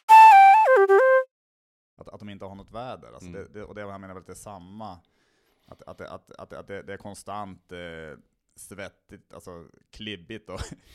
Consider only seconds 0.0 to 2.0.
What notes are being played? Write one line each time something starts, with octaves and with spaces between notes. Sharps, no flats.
A5
G5
A5
C5
G4
G4
C5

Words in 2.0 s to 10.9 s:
Att, att de inte har något väder. Alltså Mm. det, det, och det han menar väl att det är samma. Att, att, att, att, att det, det är konstant eh, svettigt, alltså klibbigt och,